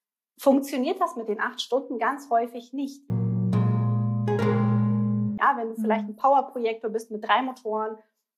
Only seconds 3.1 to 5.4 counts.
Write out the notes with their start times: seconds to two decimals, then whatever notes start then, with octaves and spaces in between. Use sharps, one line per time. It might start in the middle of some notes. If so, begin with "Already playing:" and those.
Already playing: A#2 F#3 A#3
3.53 A#2 G#3
4.28 G#4
4.39 A#2 G#3 A#4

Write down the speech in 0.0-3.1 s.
Funktioniert das mit den acht Stunden ganz häufig nicht.